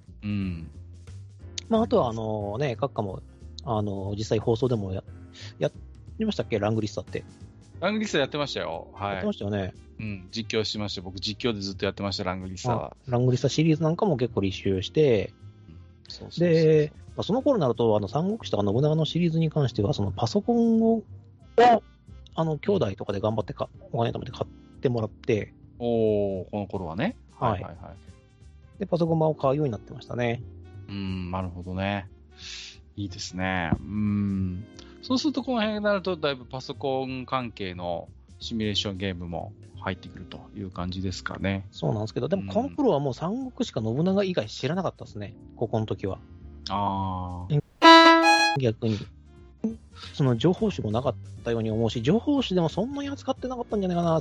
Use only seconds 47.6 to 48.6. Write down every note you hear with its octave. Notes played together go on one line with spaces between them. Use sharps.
E4
G#5